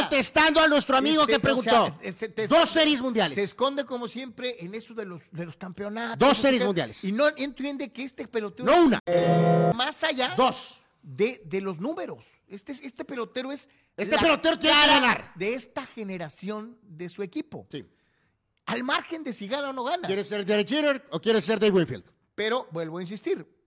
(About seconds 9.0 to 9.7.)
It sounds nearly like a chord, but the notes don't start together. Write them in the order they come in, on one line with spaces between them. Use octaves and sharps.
F3 E3 G#3 C#3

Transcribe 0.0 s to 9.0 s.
contestando a nuestro amigo Este, que preguntó. o sea, ese- te- dos series mundiales. Se esconde como siempre en eso de los, de los campeonatos. Dos series mundiales. Y no entiende que este pelotero No es una.